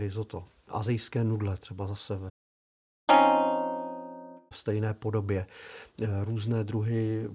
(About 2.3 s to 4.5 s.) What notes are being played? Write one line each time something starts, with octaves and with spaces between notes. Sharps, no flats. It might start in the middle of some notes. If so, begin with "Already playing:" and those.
F3 C4 C#4 D#4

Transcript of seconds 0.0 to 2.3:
risotto. Azijské nudle třeba zase ve